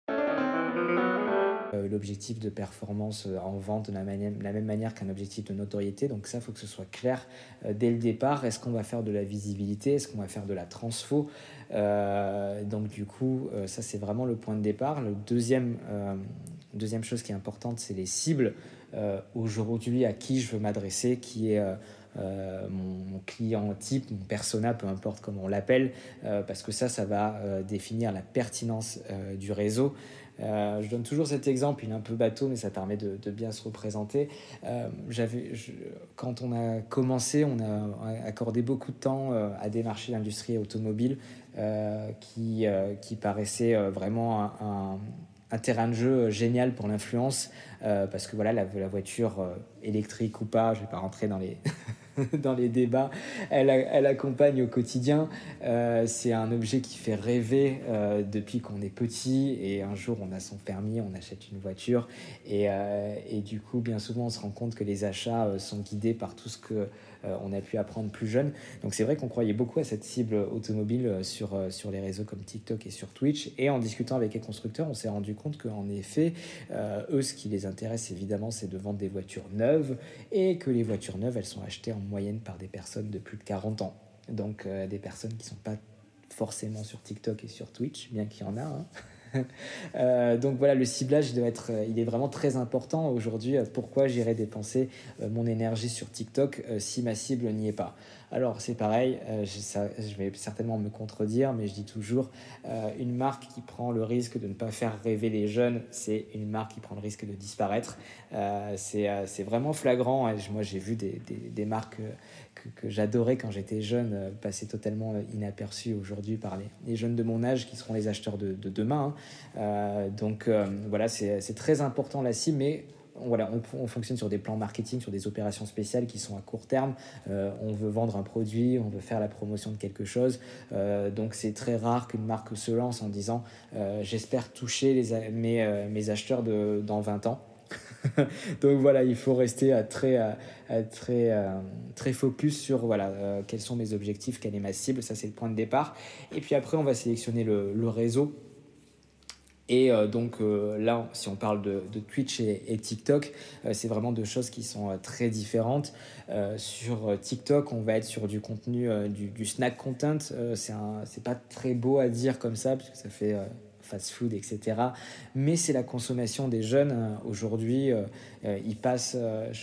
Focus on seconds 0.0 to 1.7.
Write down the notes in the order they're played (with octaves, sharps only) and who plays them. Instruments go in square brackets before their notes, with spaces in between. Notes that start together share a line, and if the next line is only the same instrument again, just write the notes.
[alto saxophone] A3 [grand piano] C#4
[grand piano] D4
[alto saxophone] D#3 [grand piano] C#4
[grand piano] C4
[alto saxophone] E3
[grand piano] B3
[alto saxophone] F3
F3
[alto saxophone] F#3 [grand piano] B3
[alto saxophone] G#3
[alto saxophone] G3 [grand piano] A3